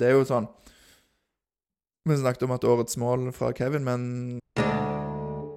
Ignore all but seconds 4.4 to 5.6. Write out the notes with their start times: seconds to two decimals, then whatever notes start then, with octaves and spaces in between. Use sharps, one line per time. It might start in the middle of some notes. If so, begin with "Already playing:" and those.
4.56 D2 G#3 D4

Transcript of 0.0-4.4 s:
Det er jo sånn Vi snakket om at årets mål fra Kevin, men